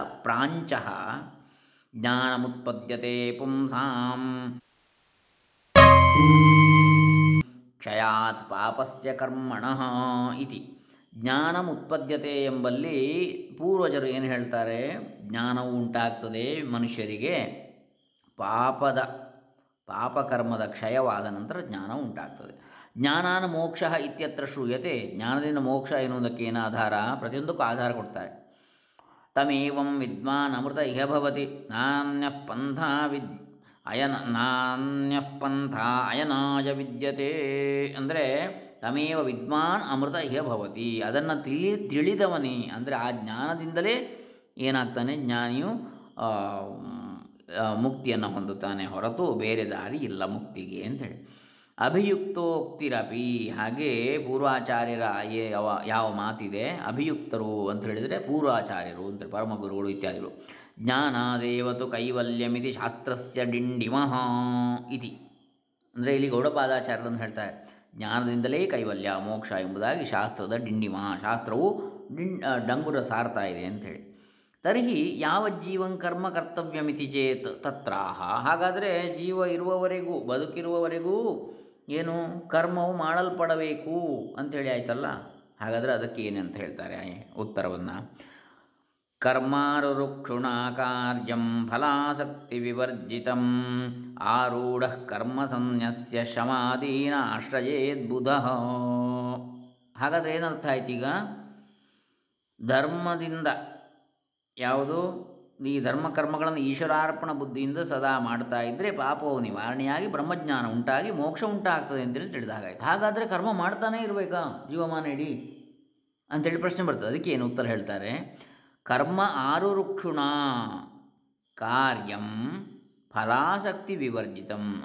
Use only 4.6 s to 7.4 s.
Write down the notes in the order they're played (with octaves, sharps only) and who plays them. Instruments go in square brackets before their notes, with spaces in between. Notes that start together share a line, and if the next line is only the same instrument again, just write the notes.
[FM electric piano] F2 C3 [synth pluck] C#5 D#5 [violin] C6 C#7
[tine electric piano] G#2 D#3 D#4 [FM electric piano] D3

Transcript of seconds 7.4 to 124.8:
ಕ್ಷಯಾತ್ ಪಾಪಸ್ಯ ಕರ್ಮಣಃ ಇತಿ. ಜ್ಞಾನಮುತ್ಪದ್ಯತೆ ಎಂಬಲ್ಲಿ ಪೂರ್ವಜರು ಏನು ಹೇಳ್ತಾರೆ? ಜ್ಞಾನವು ಉಂಟಾಗ್ತದೆ ಮನುಷ್ಯರಿಗೆ. ಪಾಪದ, ಪಾಪಕರ್ಮದ ಕ್ಷಯವಾದ ನಂತರ ಜ್ಞಾನ ಉಂಟಾಗ್ತದೆ. ಜ್ಞಾನಾನ ಮೋಕ್ಷ ಇತ್ಯತ್ರ ಶ್ರೂಯತೆ. ಜ್ಞಾನದಿಂದ ಮೋಕ್ಷ ಎನ್ನುವುದಕ್ಕೆ ಏನು ಆಧಾರ? ಪ್ರತಿಯೊಂದಕ್ಕೂ ಆಧಾರ ಕೊಡ್ತಾರೆ. ತಮೇವಂ ವಿದ್ವಾನ್ ಅಮೃತ ಇಹ ಭವತಿ. ಪಂಥ ವಿದ್, ಅಯನ, ನಾನ್ಯಃ ಪಂಥ ಅಯನಾಯ ವಿದ್ಯತೆ. ಅಂದರೆ ತಮೇವ ವಿದ್ವಾನ್ ಅಮೃತ ಭವತಿ. ಅದನ್ನು ತಿಳಿ ತಿಳಿದವನೇ. ಅಂದರೆ ಆ ಜ್ಞಾನದಿಂದಲೇ ಏನಾಗ್ತಾನೆ? ಜ್ಞಾನಿಯು ಮುಕ್ತಿಯನ್ನು ಹೊಂದುತ್ತಾನೆ ಹೊರತು ಬೇರೆ ದಾರಿ ಇಲ್ಲ ಮುಕ್ತಿಗೆ ಅಂತೇಳಿ ಅಭಿಯುಕ್ತೋಕ್ತಿರಪಿ. ಹಾಗೆ ಪೂರ್ವಾಚಾರ್ಯರ ಯಾವ ಯಾವ ಮಾತಿದೆ? ಅಭಿಯುಕ್ತರು ಅಂತ ಹೇಳಿದರೆ ಪೂರ್ವಾಚಾರ್ಯರು ಅಂತ ಪರಮಗುರುಗಳು ಇತ್ಯಾದಿಗಳು. ಜ್ಞಾನಾದೇವತು ಕೈವಲ್ಯಮಿತಿ ಶಾಸ್ತ್ರಸ್ಯ ಡಿಂಡಿಮಃ ಇತಿ. ಅಂದರೆ ಇಲ್ಲಿ ಗೌಡಪಾದಾಚಾರ್ಯರನ್ನು ಹೇಳ್ತಾರೆ. ಜ್ಞಾನದಿಂದಲೇ ಕೈವಲ್ಯ, ಮೋಕ್ಷ ಎಂಬುದಾಗಿ ಶಾಸ್ತ್ರದ ಡಿಂಡಿಮ ಶಾಸ್ತ್ರವು ಡಿಂ ಡಂಗುರ ಸಾರ್ತಾ ಇದೆ ಅಂಥೇಳಿ ತರ್ಹಿ ಜೀವಂ ಕರ್ಮ ಕರ್ತವ್ಯಮಿತಿ ಚೇತ್ ತತ್ರಾಹ. ಹಾಗಾದರೆ ಜೀವ ಇರುವವರೆಗೂ, ಬದುಕಿರುವವರೆಗೂ ಏನು ಕರ್ಮವು ಮಾಡಲ್ಪಡಬೇಕು ಅಂಥೇಳಿ ಆಯ್ತಲ್ಲ? ಹಾಗಾದರೆ ಅದಕ್ಕೆ ಏನಂತ ಹೇಳ್ತಾರೆ? ಉತ್ತರವನ್ನು. ಆರೂಢ ಕರ್ಮ ಸಂನ್ಯಸ್ಯ ಶಮಾದೀನ ಆಶ್ರಯೇದ್ಬುಧ ಹಾಗಾದರೆ ಏನರ್ಥ ಆಯ್ತು ಈಗ ಧರ್ಮದಿಂದ ಯಾವುದು? ಈ ಧರ್ಮಕರ್ಮಗಳನ್ನು ಈಶ್ವರಾರ್ಪಣ ಬುದ್ಧಿಯಿಂದ ಸದಾ ಮಾಡ್ತಾ ಇದ್ದರೆ ಪಾಪವು ನಿವಾರಣೆಯಾಗಿ ಬ್ರಹ್ಮಜ್ಞಾನ ಉಂಟಾಗಿ ಮೋಕ್ಷ ಉಂಟಾಗ್ತದೆ ಅಂತೇಳಿ ತಿಳಿದಾಗಾಯ್ತು ಹಾಗಾದರೆ ಕರ್ಮ ಮಾಡ್ತಾನೇ ಇರಬೇಕಾ? ಜೀವಮಾನ ಇಡೀ? ಅಂತೇಳಿ ಪ್ರಶ್ನೆ ಬರ್ತದೆ. ಅದಕ್ಕೆ ಏನು ಉತ್ತರ ಹೇಳ್ತಾರೆ? ಕರ್ಮ ಆರುರುಕ್ಷುಣ ಕಾರ್ಯಂ ಫಲಾಸಕ್ತಿ ವಿವರ್ಜಿತಂ.